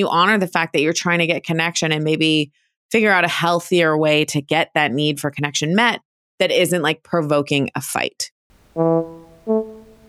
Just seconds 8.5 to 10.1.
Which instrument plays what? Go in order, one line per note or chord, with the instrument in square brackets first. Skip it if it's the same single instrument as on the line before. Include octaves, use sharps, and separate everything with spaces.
[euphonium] E3
A3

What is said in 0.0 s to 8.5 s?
you honor the fact that you're trying to get connection and maybe figure out a healthier way to get that need for connection met that isn't like provoking a fight.